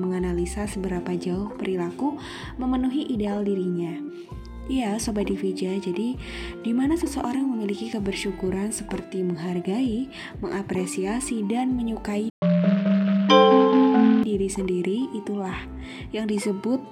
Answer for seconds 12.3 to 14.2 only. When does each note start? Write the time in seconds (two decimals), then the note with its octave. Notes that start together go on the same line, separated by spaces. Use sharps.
12.42 F3
12.64 G3
12.86 G3
13.07 G3
13.29 D4 A4 C5 G5 C6
13.51 C4
13.73 C4
13.94 A3